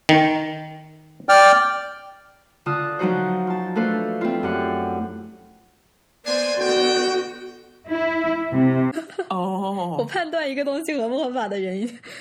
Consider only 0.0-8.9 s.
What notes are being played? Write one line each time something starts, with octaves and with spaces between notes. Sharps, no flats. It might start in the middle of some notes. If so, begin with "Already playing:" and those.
D#3
D5 G5 F6
D3 F4 A5 D#6 F6 F#6
F3 F#3 D#4 F#4 C5
F4 A5
A3 D4 A4 B4 C5 F5
C4 E4 F4
F#2 G4 D5 F#5
B3 D4 C5 D5 G#5
D3 B3 F#4 G5
E4
C3